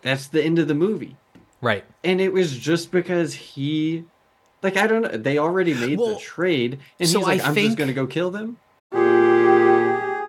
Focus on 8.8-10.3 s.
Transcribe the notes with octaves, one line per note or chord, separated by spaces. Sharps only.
A#2 G4 G#4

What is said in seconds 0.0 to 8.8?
That's the end of the movie. Right. And it was just because he like I don't know, they already made Well, the trade and so he's like I I'm think- just going to go kill them.